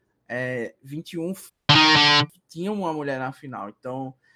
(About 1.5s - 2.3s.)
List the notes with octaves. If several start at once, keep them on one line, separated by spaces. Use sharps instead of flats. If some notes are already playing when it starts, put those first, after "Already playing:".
D3
D#3
D3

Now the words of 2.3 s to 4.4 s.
tinha uma mulher na final. Então,